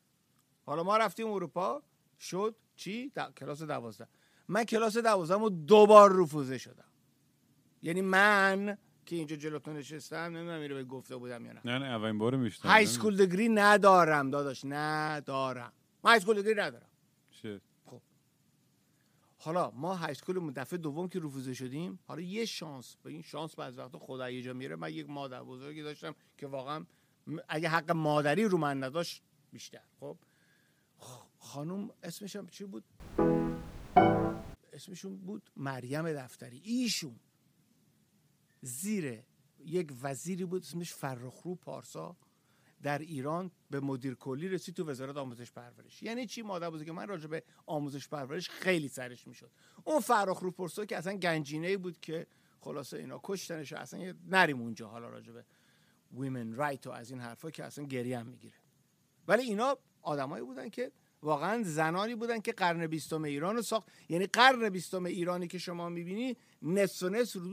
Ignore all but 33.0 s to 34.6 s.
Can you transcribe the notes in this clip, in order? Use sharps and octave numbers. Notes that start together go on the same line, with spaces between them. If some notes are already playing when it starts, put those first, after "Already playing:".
E3 G#3 B3
A2 E3 G3 F#5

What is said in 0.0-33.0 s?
حالا ما رفتیم اروپا. شد چی؟ کلاس دوازده. من کلاس دوازده و دوبار رفوزه شدم. یعنی من که اینجا جلوتون نشستم نمی‌دونم اینو به گفته بودم یا نه. نه نه اولین بار میشتم های سکول دگری ندارم داداش ندارم. من های سکول دگری ندارم. چه؟ خب. حالا ما های سکول دفعه دوم که رفوزه شدیم حالا یه شانس به این شانس بعض وقتا خدا یه جا میره. من یک مادر بزرگی داشتم که واقعا اگه حق مادری رو من نداشت بیشتر. خب. خانم اسمشم چی بود؟